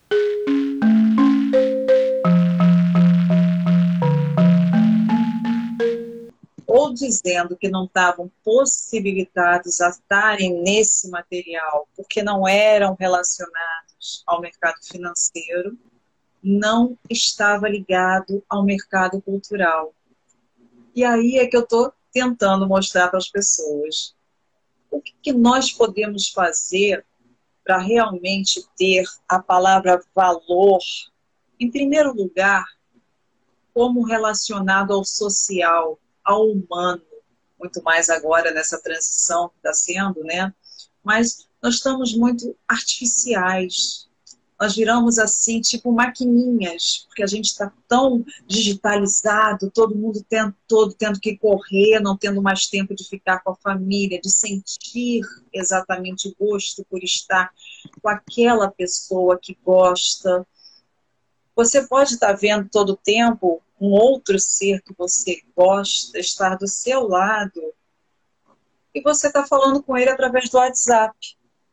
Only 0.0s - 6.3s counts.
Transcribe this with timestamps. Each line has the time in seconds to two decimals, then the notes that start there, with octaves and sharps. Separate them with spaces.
0.11 G#4
0.47 C#4
0.82 A3
1.18 C#4
1.53 C5
1.88 C5
2.25 F3
2.60 F3
2.95 F3
3.30 F3
3.66 F3
4.02 D3
4.37 F3
4.73 A3
5.09 A#3
5.45 A#3
5.80 A#4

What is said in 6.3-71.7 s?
ou dizendo que não estavam possibilitados a estarem nesse material porque não eram relacionados ao mercado financeiro, não estava ligado ao mercado cultural. E aí é que eu estou tentando mostrar para as pessoas o que, que nós podemos fazer para realmente ter a palavra valor, em primeiro lugar, como relacionado ao social, ao humano, muito mais agora nessa transição que está sendo, né? Mas nós estamos muito artificiais, nós viramos assim, tipo maquininhas, porque a gente está tão digitalizado, todo mundo tendo, todo tendo que correr, não tendo mais tempo de ficar com a família, de sentir exatamente o gosto por estar com aquela pessoa que gosta. Você pode estar tá vendo todo o tempo um outro ser que você gosta estar do seu lado e você está falando com ele através do WhatsApp